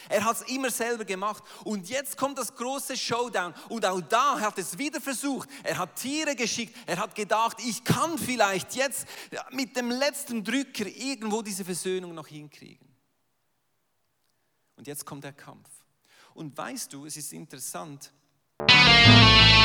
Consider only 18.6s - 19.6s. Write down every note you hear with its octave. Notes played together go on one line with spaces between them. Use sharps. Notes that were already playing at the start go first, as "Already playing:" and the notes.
Already playing: D2
D3 F#3 B3
A1 A#3
A2 F3 G#3 B3
A#1 A3
A2 E3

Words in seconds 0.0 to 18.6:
Er hat es immer selber gemacht gemacht. Und jetzt kommt das große Showdown. Und auch da hat es wieder versucht. Er hat Tiere geschickt. Er hat gedacht, ich kann vielleicht jetzt mit dem letzten Drücker irgendwo diese Versöhnung noch hinkriegen. Und jetzt kommt der Kampf. Und weißt du, es ist interessant,